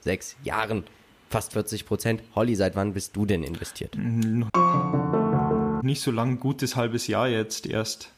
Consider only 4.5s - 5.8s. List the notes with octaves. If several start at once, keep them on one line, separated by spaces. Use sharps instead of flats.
F3 C#6
D3
D3
A3
D2
A3